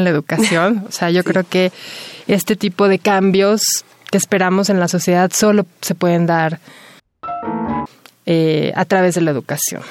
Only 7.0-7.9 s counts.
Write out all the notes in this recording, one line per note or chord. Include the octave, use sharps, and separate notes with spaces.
F5 E6
E3 A3 A#3
D#2 D3 G#5 B5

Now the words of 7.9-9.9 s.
eh, a través de la educación.